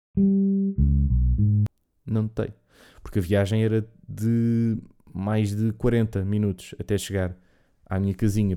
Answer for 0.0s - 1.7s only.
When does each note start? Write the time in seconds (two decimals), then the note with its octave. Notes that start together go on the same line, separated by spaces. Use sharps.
0.17 G3
0.78 C#2
1.10 B1
1.38 G#2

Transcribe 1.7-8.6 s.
não notei. Porque a viagem era de mais de 40 minutos até chegar à minha casinha.